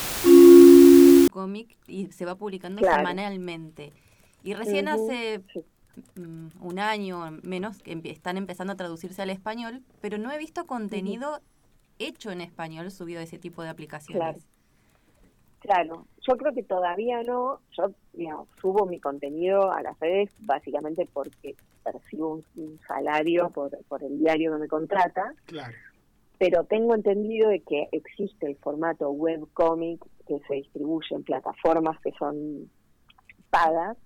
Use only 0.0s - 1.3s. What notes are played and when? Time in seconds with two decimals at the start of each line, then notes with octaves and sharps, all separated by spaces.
0.24 C#4 F4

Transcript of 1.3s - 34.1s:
cómic y se va publicando semanalmente. Y recién hace mm, un año menos que están empezando a traducirse al español, pero no he visto contenido hecho en español subido a ese tipo de aplicaciones. Claro, yo creo que todavía no, yo digamos, subo mi contenido a las redes básicamente porque percibo un, salario por, por el diario que me contrata. Claro. Pero tengo entendido de que existe el formato webcomic que se distribuye en plataformas que son pagas,